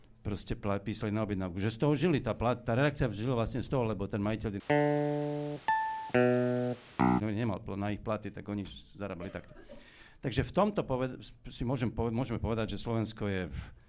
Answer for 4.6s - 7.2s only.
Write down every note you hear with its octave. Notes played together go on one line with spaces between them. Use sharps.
D3
A5
B2
B1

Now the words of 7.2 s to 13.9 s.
nemal na ich platy, tak oni zarábali takto. Takže v tomto poved- si môžem poved- môžeme povedať, že Slovensko je,